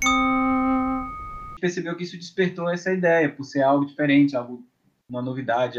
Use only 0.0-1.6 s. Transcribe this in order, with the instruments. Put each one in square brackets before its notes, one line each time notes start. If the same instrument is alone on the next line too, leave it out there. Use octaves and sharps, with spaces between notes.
[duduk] C4 [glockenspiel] D#6 C#7